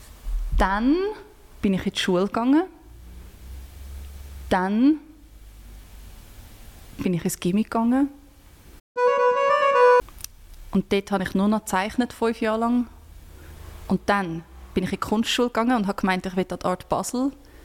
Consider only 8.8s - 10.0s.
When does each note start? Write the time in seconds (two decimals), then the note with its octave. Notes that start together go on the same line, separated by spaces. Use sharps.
8.97 B4
9.07 C#5
9.18 B4
9.36 C#5
9.49 D5
9.61 C#5
9.74 B4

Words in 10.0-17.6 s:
Und dort habe ich nur noch gezeichnet, fünf Jahre lang. Und dann bin ich in die Kunstschule gegangen und habe gemeint, ich will an die Art Basel.